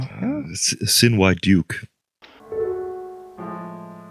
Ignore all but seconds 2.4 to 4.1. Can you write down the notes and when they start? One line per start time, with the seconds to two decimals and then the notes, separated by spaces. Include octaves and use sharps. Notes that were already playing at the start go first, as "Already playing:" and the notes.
Already playing: G#1 D3 A3
2.52 A4
2.60 F#4 G#4
3.38 A2 F3 G#3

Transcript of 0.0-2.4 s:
Ja, Sin White Duke.